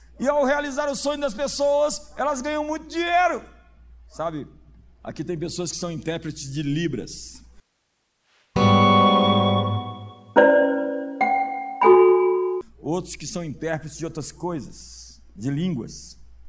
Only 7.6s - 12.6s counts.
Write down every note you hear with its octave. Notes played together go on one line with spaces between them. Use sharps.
G#2 F#3 G3 B3 C#6
C#4 E4 B4 C5 D5
F#5 G5
F#4 A4 G#5 B5